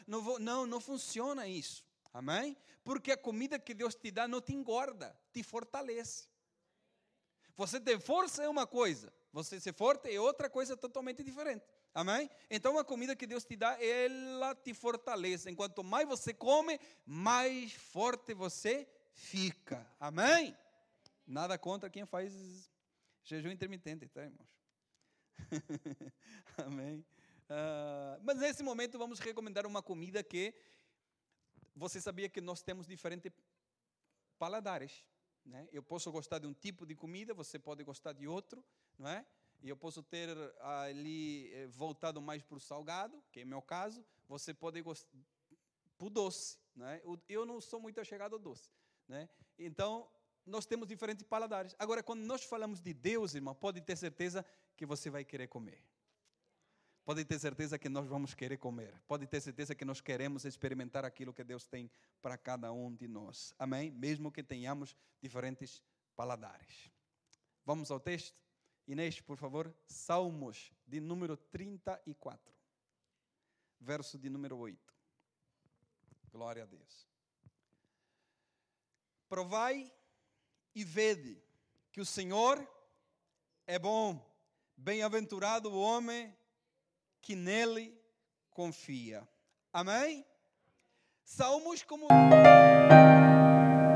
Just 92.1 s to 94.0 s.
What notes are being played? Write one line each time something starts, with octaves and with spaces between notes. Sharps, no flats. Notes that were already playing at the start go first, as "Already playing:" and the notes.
Already playing: C3 D#3 F5 G#5
D#5
D5 F5
C3 D#3 D#5 G5